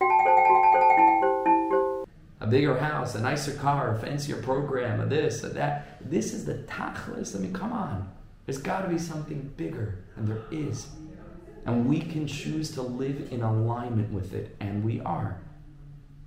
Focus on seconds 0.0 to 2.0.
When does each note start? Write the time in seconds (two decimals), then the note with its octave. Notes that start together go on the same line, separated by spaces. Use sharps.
0.01 F#4 G5
0.10 A5
0.19 G5
0.25 A4 C5 A5
0.37 G5
0.45 A5
0.50 F#4
0.55 G5
0.63 A5
0.72 A4 C5 G5
0.81 A5
0.90 G5
0.97 E4 A5
1.07 G5
1.22 G4 C5
1.46 E4 A5
1.71 G4 C5